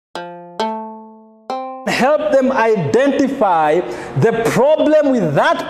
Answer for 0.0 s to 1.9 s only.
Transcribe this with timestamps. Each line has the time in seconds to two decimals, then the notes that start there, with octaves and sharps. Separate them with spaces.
0.15 F3
0.60 A3
1.50 C4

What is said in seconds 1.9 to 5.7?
help them identify the problem with that